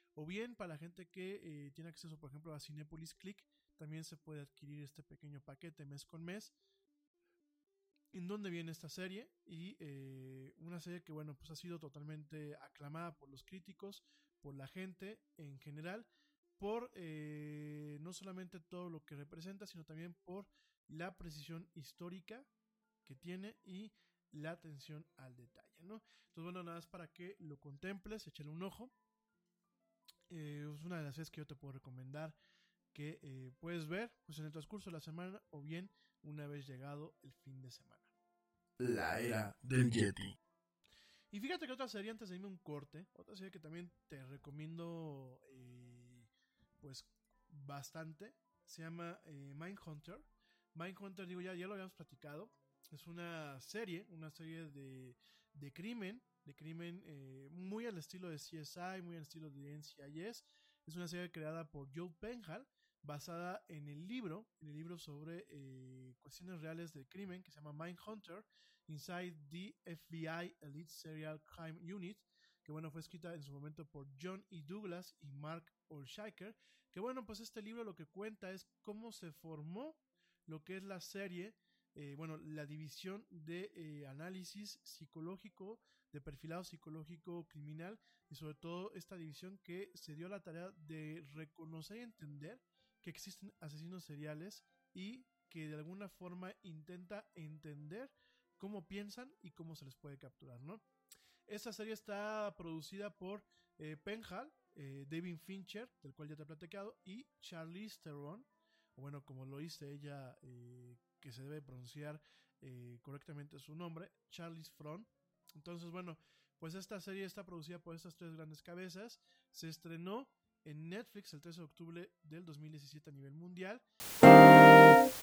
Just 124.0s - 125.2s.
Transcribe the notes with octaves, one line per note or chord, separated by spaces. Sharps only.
D#3 G3 C4 D4 A#4 F5